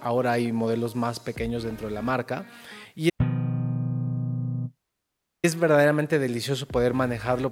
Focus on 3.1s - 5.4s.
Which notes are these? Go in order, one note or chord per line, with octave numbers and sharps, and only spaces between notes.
B2 D#3 F3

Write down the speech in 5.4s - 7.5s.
es verdaderamente delicioso poder manejarlo